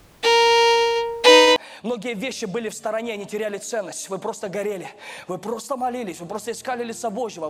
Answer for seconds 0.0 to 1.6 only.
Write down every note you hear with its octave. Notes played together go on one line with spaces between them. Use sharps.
A#4
D#4 B4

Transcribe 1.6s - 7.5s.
Многие вещи были в стороне, они теряли ценность. Вы просто горели. Вы просто молились. Вы просто искали лица Божьего.